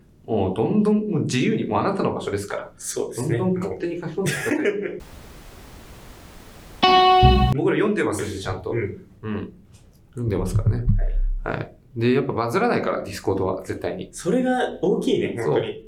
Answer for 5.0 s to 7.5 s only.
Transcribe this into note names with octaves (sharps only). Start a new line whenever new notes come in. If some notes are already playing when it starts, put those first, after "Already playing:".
F#4
B1 C3 G#3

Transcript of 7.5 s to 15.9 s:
僕ら読んでますんで、ちゃんと。うん。うん。読んでますからね。はい。で、やっぱバズらないから、 Discord は絶対に。それが大きいね、本当に。